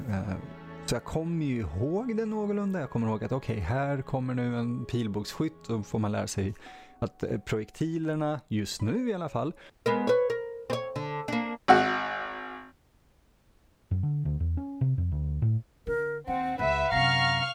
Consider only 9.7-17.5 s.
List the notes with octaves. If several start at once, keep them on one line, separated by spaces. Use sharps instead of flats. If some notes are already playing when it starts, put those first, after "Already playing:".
G#3 B3 A#4
B4 C#5
A#4
C4 C#5
D3
A#3 D4
G#1 F#4
F#2
D3
D2
E2
C#4
C3
F2
D2
A2
D3 A#4
D#2 C4 F#5
C#2 B4 E5 F#5
F#2 C3 F5 A#5 C#6 F6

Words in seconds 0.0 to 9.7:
Uh, så jag kommer ju ihåg det någorlunda. Jag kommer ihåg att okej, okay, här kommer nu en pilbågsskytt och får man lära sig att eh, projektilerna, just nu i alla fall,